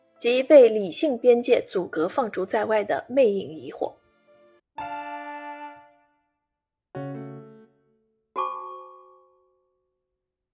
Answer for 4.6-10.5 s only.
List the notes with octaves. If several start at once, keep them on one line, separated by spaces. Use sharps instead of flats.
D4 F5 A5
C#3 C#4 F#4
A3
F#4 C5 G#5 A5 C#6 D6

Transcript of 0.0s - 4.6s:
即被理性边界阻隔、放逐在外的魅影疑惑。